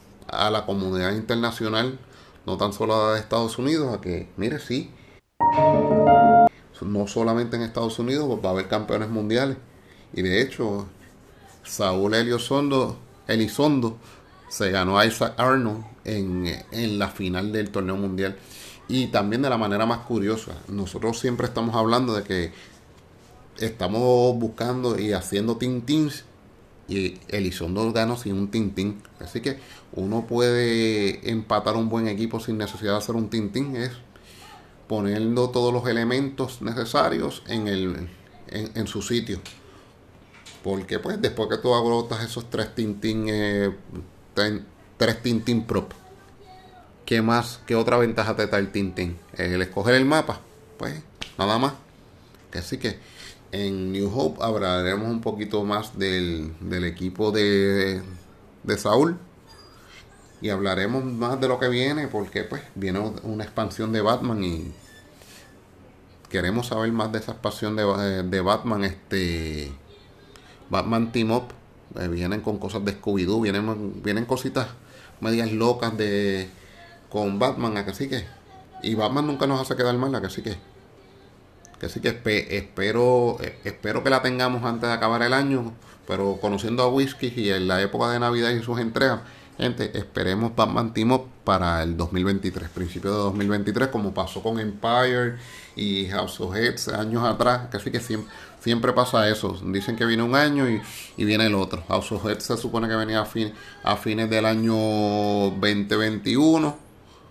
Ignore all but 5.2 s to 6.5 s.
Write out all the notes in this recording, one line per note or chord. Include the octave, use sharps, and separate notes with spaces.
D4 A#5
D3 D#5
A3 D5
A3 D#5
A3 F5
A3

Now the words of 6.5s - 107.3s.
no solamente en Estados Unidos va a haber campeones mundiales. Y de hecho, Saúl Elizondo, se ganó a Isaac Arnold en, la final del torneo mundial. Y también de la manera más curiosa, nosotros siempre estamos hablando de que estamos buscando y haciendo tintins y Elizondo ganó sin un tintín. Así que uno puede empatar un buen equipo sin necesidad de hacer un tintín. Es poniendo todos los elementos necesarios en, el, en su sitio. Porque pues después que tú agotas esos tres Tintín, eh, tres Tintín Prop, ¿qué más, qué otra ventaja te da el Tintín? El escoger el mapa, pues nada más. Así que en New Hope hablaremos un poquito más del, del equipo de, de Saúl y hablaremos más de lo que viene porque pues viene una expansión de Batman y queremos saber más de esa expansión de, de Batman este Batman Team Up eh, vienen con cosas de Scooby-Doo, vienen, vienen cositas medias locas de con Batman, así que y Batman nunca nos hace quedar mal, así que así que espero eh, espero que la tengamos antes de acabar el año, pero conociendo a Whisky y en la época de Navidad y sus entregas, gente, esperemos Batman Team Up para el 2023, principio de 2023, como pasó con Empire y House of Heads años atrás, casi que siempre pasa eso. Dicen que viene un año y, viene el otro. House of Head se supone que venía a, fin, a fines del año 2021